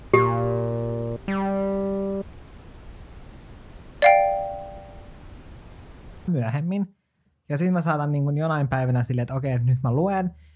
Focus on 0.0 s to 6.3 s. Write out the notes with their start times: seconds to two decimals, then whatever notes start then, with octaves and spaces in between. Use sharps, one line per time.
0.14 A#2 G4
1.28 G3
4.02 D5 F5 G5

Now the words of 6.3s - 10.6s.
myöhemmin. Ja sitten mä saatan niin kuin jonain päivänä silleen, että okei, nyt mä luen.